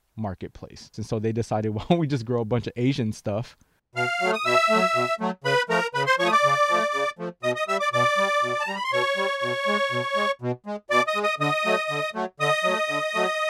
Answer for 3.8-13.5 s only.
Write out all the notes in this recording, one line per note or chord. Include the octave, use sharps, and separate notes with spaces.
B2 F5 F6
F#3 A3
D#6
B2 E5 E6
A3
F#3
B2
F#3 A3
C#3 B4 B5
F3 A3 A#4 A#5
C#3 B4 B5
C5 C6
F3 A3 C#5 C#6 D#6
D5 D6
C#3
F3 A3
C#3
F3 A3
B2 D#5 D#6
D#5 D#6
G3 E5 E6
D5 D6
B2 D5 D6
G3
B2
A5
G3 A#5
B5
C6
B2 C#5 C#6
G3
B2
G#3
B2
G#3
B2
G#3
B2 D5 D6
D#5 D#6
G#3
D#5 D#6
D3 D#5 D#6
F#3 A3
D3
F#3 A3
D3 D#5 D#6
F#3 A3
D3
F#3 A3